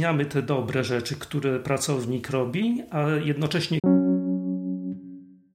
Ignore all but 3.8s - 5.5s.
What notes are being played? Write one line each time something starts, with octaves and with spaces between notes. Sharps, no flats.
F#3 C#4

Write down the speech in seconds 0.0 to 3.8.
te dobre rzeczy, które pracownik robi, a jednocześnie